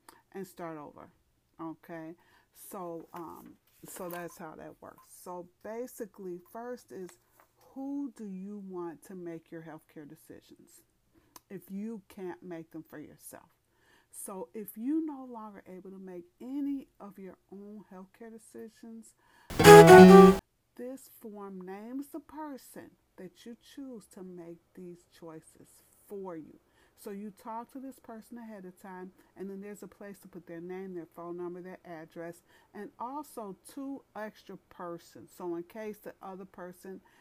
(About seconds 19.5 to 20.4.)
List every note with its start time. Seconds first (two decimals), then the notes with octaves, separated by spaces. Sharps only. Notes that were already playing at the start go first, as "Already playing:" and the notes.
19.59 D#3
19.65 E3 G#4
19.88 F3 F#4
19.98 F#3
20.08 G4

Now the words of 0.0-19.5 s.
and start over. Okay, so um, so that's how that works. So basically, first is who do you want to make your healthcare decisions? if you can't make them for yourself. So if you're no longer able to make any of your own healthcare decisions,